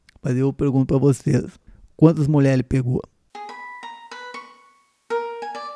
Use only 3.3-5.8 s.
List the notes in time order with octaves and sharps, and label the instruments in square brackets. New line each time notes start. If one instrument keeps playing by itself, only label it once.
[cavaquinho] G#4
B5
A#5
B4
C#6
A#4
G#5
D5